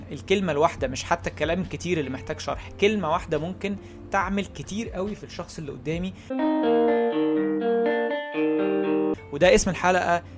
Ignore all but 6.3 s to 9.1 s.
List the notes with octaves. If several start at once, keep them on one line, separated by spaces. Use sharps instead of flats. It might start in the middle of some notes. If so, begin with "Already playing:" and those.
Already playing: C4
D#4
A#3
D4
D#3
G2
A#3
D4
D4
D#3
G3
D#3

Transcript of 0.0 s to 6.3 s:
الكلمة الواحدة مش حتى الكلام الكتير اللي محتاج شرح. كلمة واحدة ممكن تعمل كتير قوي في الشخص اللي قدامي